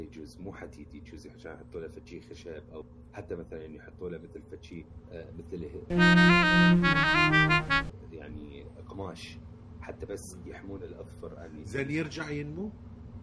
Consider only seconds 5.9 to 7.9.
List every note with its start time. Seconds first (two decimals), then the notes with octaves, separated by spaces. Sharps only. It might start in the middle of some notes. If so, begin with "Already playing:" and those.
Already playing: F3
5.99 D#4
6.15 D#4
6.29 F4
6.43 D#4
6.49 F3
6.83 D#3 C#4
6.94 C#4
7.04 D#4
7.15 F4
7.32 G4
7.49 F4
7.70 C#4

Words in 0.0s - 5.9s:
يجوز مو حديد يجوز كانوا يحطوا له فشي خشب أو حتى مثلا يحطوا له مثل فشي آه، مثل